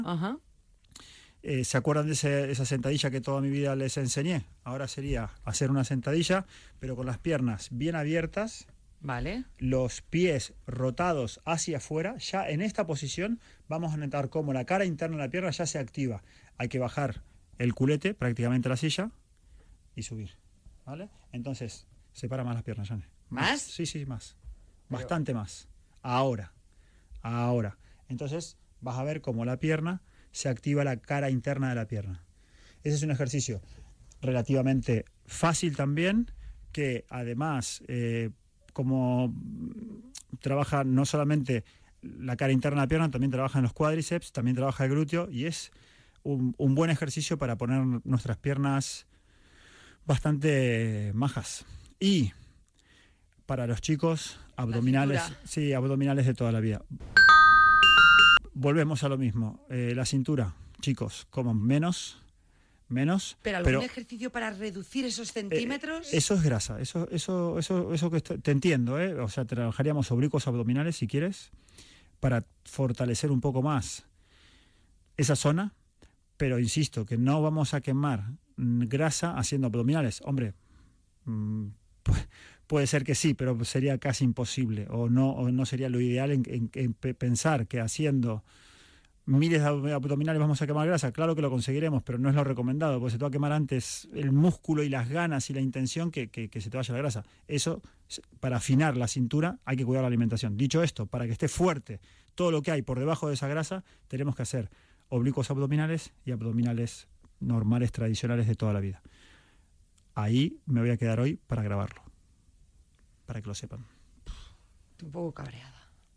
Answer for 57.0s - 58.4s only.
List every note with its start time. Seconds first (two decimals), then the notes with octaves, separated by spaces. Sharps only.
57.17 G6
57.29 D#6
57.83 F7
57.98 F6
58.19 F7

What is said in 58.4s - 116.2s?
Volvemos a lo mismo. Eh, la cintura, chicos, coman menos, menos. Pero algún ejercicio para reducir esos centímetros. eso es grasa, eso, eso, eso, eso que te entiendo, ¿eh? O sea, trabajaríamos oblicuos abdominales si quieres, para fortalecer un poco más esa zona, pero insisto que no vamos a quemar grasa haciendo abdominales. Hombre, puede ser que sí, pero sería casi imposible, o no, no sería lo ideal en pensar que haciendo miles de abdominales vamos a quemar grasa, claro que lo conseguiremos, pero no es lo recomendado, porque se te va a quemar antes el músculo y las ganas y la intención que, se te vaya la grasa. Eso, para afinar la cintura, hay que cuidar la alimentación. Dicho esto, para que esté fuerte todo lo que hay por debajo de esa grasa, tenemos que hacer oblicuos abdominales y abdominales normales, tradicionales de toda la vida. Ahí me voy a quedar hoy para grabarlo, para que lo sepan. un poco cabreada.